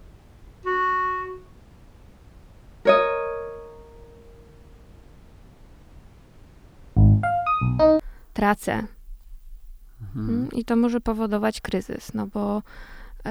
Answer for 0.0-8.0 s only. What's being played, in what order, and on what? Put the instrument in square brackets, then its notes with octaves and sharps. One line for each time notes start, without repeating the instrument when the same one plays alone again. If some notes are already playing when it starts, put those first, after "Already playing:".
[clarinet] F#4
[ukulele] A#4 C#5 D#5
[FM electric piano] G#1
F5
D#6
B1
D#4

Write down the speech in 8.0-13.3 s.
tracę. Mhm. Mm, I to może powodować kryzys, no bo